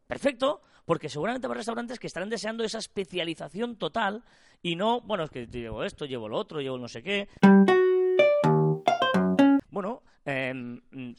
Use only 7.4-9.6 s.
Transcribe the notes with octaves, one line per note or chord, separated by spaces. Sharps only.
G3
F#4
D5
D#2
F5
C5
F#2
C#4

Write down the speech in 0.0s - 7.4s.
Perfecto, porque seguramente habrá restaurantes que estarán deseando esa especialización total y no, bueno, es que llevo esto, llevo lo otro, llevo no sé qué.